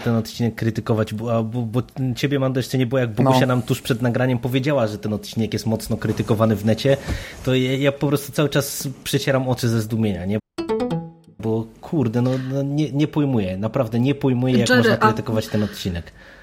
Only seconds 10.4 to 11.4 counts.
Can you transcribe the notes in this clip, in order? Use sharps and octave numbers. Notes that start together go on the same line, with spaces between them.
E4
A3
B3
E3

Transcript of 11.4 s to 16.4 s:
Bo kurde, no, no nie, nie pojmuję, naprawdę nie pojmuję, jak Jerry, można a- krytykować ten odcinek.